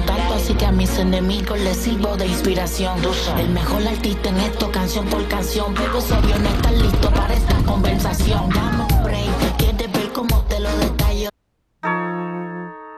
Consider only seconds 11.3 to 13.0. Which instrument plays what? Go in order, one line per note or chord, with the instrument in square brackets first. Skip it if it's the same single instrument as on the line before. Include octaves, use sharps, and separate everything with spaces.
[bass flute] F3 [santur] D#4 A4 C#5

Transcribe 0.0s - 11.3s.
Tanto así que a mis enemigos les sirvo de inspiración. El mejor artista en esto, canción por canción. Pero obvio, no estás listo para esta conversación. Dame un break, quieres ver cómo te lo detallo.